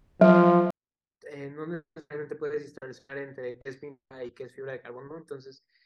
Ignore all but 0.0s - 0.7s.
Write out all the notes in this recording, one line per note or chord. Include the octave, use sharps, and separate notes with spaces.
F3 F#3